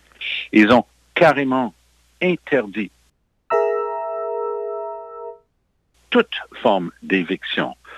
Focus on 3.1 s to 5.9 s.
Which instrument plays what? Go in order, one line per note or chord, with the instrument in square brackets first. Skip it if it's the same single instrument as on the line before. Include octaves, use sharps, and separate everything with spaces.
[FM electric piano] G#4 A#4 E5 A#5 E6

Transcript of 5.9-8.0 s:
toute forme d'éviction